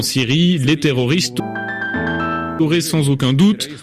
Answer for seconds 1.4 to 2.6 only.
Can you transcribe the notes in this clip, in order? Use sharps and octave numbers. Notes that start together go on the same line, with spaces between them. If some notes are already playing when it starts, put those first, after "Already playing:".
Already playing: A2 G3 E4 G5
G6
A6
G6
E2 E3 A3 A6
G6
E6